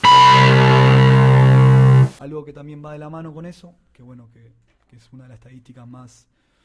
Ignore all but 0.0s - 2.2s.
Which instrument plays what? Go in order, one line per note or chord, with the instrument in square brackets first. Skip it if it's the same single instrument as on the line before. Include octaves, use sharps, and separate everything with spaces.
[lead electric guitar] C2 B5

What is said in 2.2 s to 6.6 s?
Algo que también va de la mano con eso, que bueno, que, que es una de las estadísticas más,